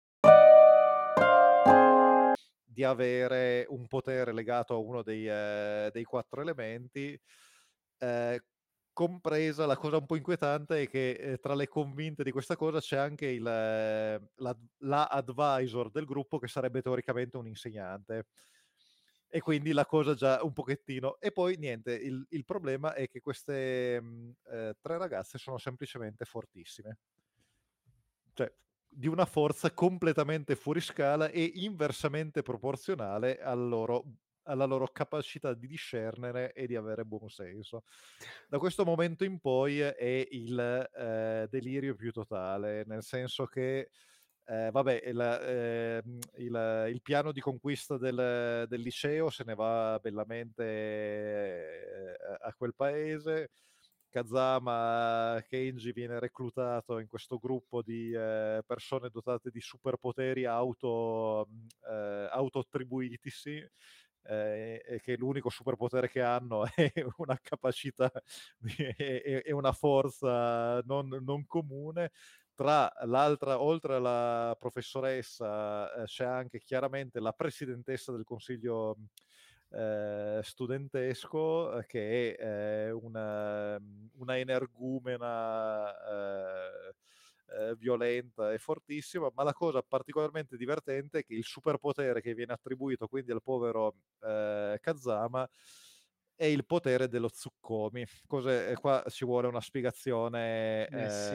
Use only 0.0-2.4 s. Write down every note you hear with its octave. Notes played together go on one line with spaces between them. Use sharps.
D5 D#5 F#5
C5 F5
C4 G#4 C5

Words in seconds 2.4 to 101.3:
di avere un potere legato a uno dei, eh, dei quattro elementi. Eh, compresa la cosa un po' inquietante è che eh, tra le convinte di questa cosa c'è anche il, la, la advisor del gruppo che sarebbe teoricamente un insegnante e quindi la cosa già un pochettino. E poi niente, il, il problema è che queste mh, mm, eh, tre ragazze sono semplicemente fortissime. Cioè, di una forza completamente fuori scala e inversamente proporzionale al loro, alla loro capacità di discernere e di avere buon senso. Da questo momento in poi è il eh, delirio più totale, nel senso che eh, vabbè, il, eh, il, il, piano di conquista del, del, liceo se ne va bellamente eh, a quel paese. Kazama Kenji viene reclutato in questo gruppo di eh, persone dotate di superpoteri auto, eh, auto-attribuitisi, eh, che l'unico superpotere che hanno è una capacità e una forza non, non comune tra l'altra, oltre alla professoressa, eh, c'è anche chiaramente la presidentessa del consiglio eh, studentesco, eh, che è eh, una, una energumena eh, eh, violenta e fortissima, ma la cosa particolarmente divertente è che il superpotere che viene attribuito quindi al povero Kazama è il potere dello Tsukomi. Cos'è? Qua ci vuole una spiegazione eh, sì.